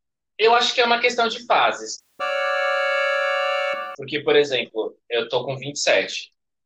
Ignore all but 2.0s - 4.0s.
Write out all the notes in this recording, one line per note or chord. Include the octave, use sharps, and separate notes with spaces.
C#5 D5 F#5 D6 E6 F6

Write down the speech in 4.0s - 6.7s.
Porque, por exemplo, eu tô com 27.